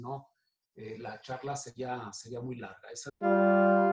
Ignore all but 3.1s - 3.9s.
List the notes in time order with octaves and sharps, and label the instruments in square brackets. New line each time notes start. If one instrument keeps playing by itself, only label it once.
[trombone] G3 [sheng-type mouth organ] F4